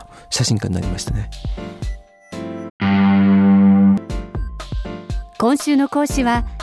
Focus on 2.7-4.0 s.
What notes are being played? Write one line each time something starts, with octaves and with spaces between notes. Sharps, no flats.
G2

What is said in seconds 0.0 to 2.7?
写真家になりましたね。